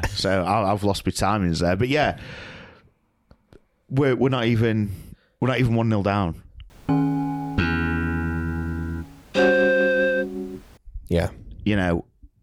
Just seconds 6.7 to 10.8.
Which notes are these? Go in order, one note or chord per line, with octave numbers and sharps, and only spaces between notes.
D#3 C#4 G#5
E2
G3 C#4 F#4 C5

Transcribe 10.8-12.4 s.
Yeah, You know,